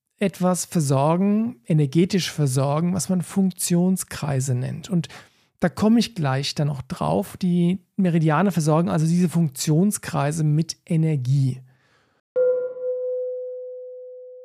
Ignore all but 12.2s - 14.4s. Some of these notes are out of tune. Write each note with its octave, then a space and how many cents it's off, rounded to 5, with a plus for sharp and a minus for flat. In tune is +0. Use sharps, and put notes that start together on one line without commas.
B4 +35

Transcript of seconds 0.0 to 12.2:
etwas versorgen, energetisch versorgen, was man Funktionskreise nennt. Und da komme ich gleich dann auch drauf. Die Meridiane versorgen also diese Funktionskreise mit Energie.